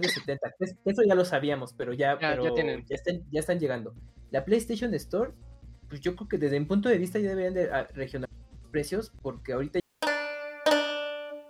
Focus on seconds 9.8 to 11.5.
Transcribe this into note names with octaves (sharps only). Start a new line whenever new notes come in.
D#4
D4
D#4
D4